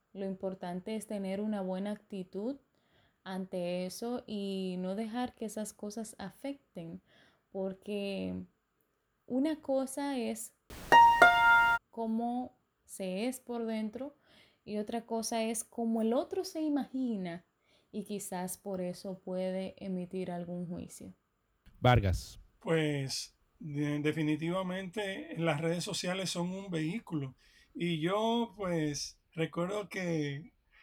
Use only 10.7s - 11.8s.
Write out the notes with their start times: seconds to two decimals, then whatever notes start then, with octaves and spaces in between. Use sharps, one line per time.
10.92 A#5
11.22 F5